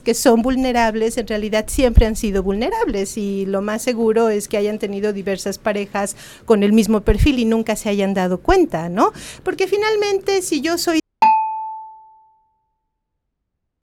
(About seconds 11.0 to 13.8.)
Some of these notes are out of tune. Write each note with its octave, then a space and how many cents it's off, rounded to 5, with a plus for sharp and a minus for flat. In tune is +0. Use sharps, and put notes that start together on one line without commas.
A5 -5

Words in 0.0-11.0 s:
que son vulnerables en realidad siempre han sido vulnerables y lo más seguro es que hayan tenido diversas parejas con el mismo perfil y nunca se hayan dado cuenta, ¿no? Porque finalmente si yo soy